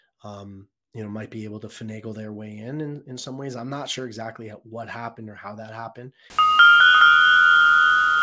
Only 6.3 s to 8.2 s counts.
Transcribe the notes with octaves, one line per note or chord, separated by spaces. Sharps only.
D#6
F6
F#6
D#6
F6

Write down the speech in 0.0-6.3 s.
um, you know might be able to finagle their way in, in in some ways. I'm not sure exactly what happened or how that happened.